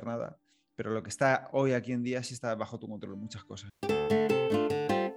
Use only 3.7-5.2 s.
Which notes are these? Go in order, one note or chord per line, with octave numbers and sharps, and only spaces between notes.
G4
D2 A4
D3 A3
C3 A4
A3 D4 F4
D3
G3 C4 F4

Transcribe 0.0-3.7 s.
nada, pero lo que está hoy aquí en día sí está bajo tu control, muchas cosas.